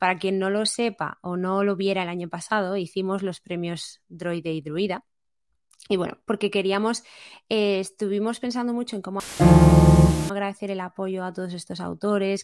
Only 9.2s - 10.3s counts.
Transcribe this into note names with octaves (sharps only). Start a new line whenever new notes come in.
D2 D#3 F3 E4 F5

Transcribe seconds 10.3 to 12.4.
agradecer el apoyo a todos estos autores